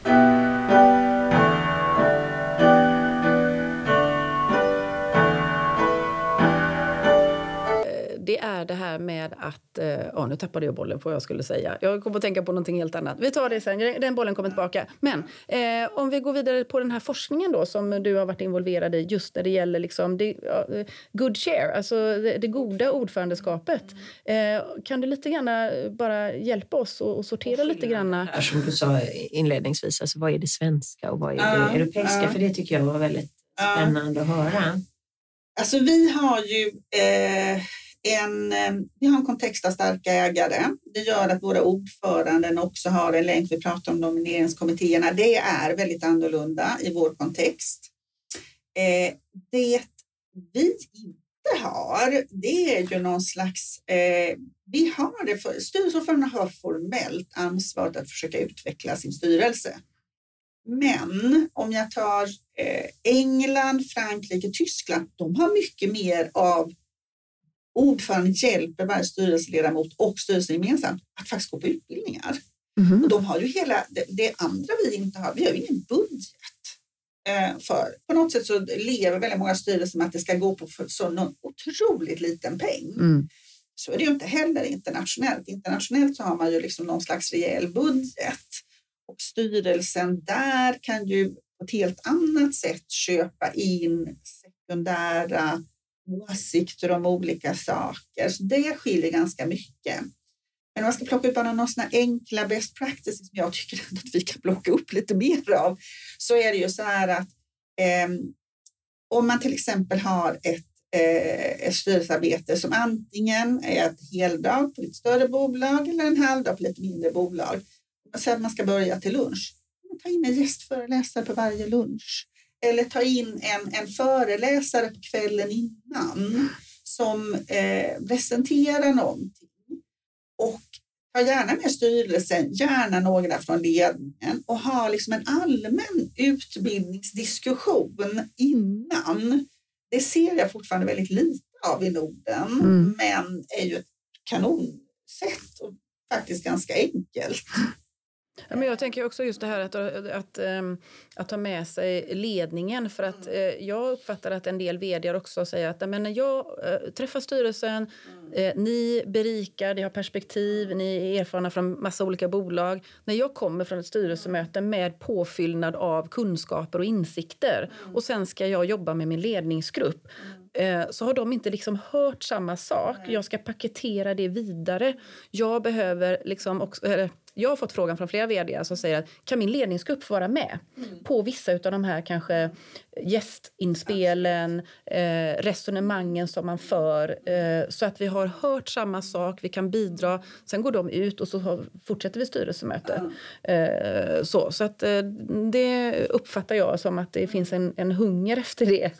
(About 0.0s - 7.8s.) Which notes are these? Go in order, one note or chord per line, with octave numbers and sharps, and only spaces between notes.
B2 B3 E4 G4 E5
G3 B3 G4 B4
E2 D3 A3
D3 G3 E4
E3 B3 D4 G4 D5
E3 B3 D4
D3 A3 D4
G3 D4 B4
E2 D3 A3
A3 E4 B4
E2 E3 G3 D4
G3 D4 A4 D5
A4 E5